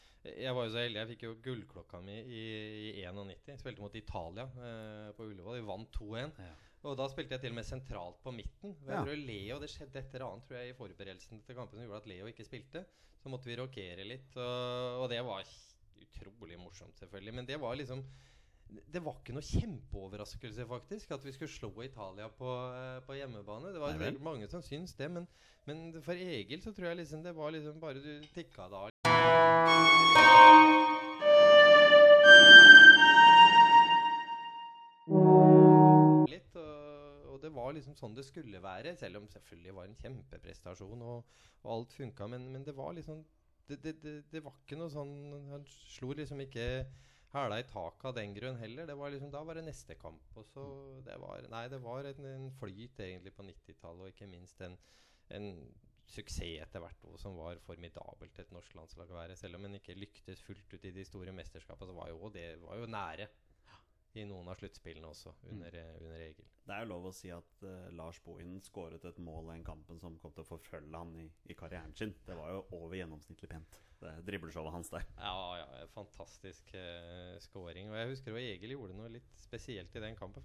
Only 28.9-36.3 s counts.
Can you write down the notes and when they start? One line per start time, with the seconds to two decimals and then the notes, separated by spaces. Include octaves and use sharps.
29.05 E3
29.67 C#6
30.15 C4 D#4
31.24 D5
32.26 G6
33.00 A#5
35.10 D#3 F#3